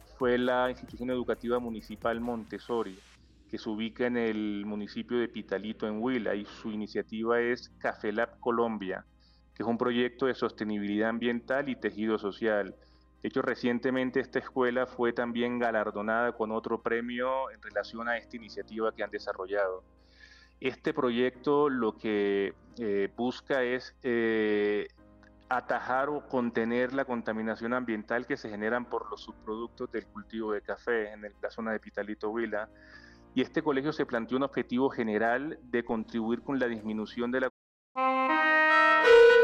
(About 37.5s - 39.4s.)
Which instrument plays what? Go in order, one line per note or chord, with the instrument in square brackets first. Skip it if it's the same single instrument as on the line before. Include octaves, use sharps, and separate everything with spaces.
[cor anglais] C4
D#4
[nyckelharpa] E5
A#4 B4